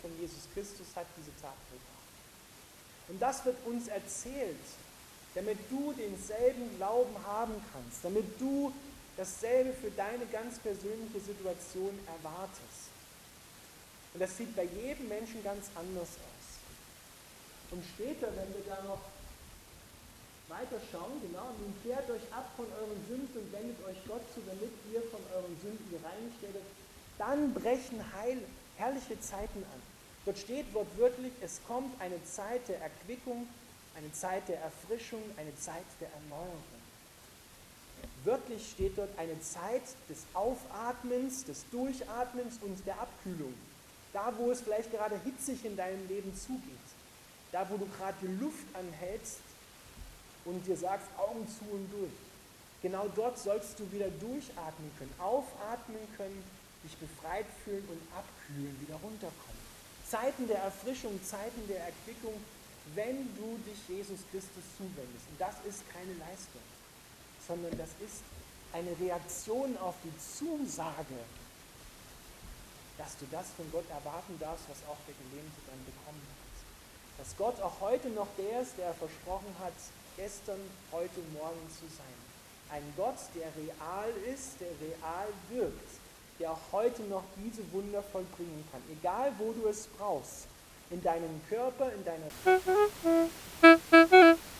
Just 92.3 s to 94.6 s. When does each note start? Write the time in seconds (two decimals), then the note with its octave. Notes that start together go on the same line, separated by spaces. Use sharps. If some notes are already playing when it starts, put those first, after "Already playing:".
92.46 F#4
92.67 F#4
92.75 G#4
93.05 E4
93.63 E4
93.93 E4
94.12 F#4
94.22 E4